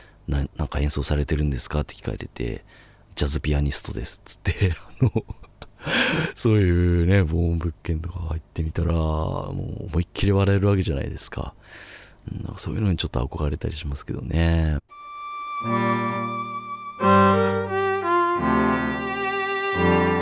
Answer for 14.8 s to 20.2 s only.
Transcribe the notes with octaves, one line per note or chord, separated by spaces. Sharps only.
D6
A#2 G3
G2 G3 C5
A#4
G4
F4
D2 C3 F3 G4
G4
F2 D3 G3